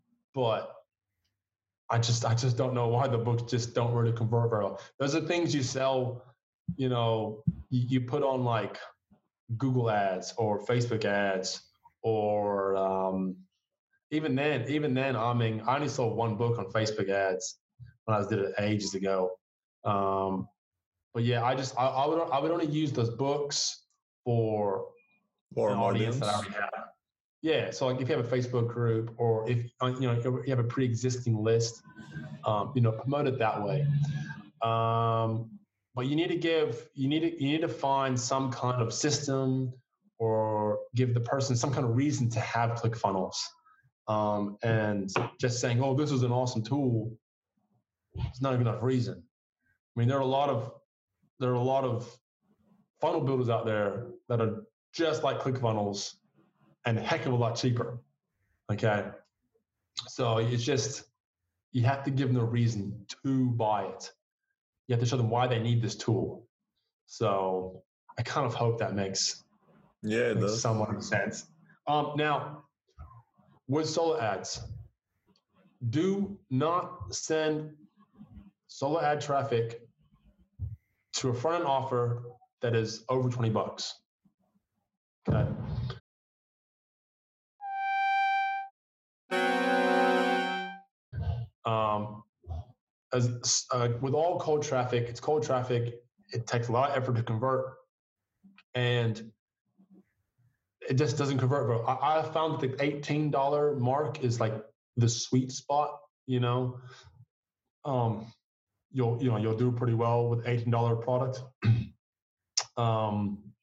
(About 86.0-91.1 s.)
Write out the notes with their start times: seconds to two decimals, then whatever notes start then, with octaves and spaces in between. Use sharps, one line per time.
87.62 G5
89.32 F#3 B3 C4 G5